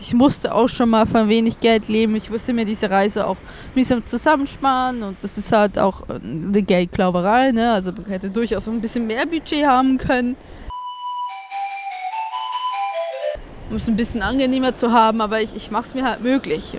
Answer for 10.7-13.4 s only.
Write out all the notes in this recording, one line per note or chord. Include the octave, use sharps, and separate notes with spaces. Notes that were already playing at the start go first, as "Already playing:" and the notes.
Already playing: B5
G5
G5
G5
F#5
A5
B5
B5
G5
E5
C5
D5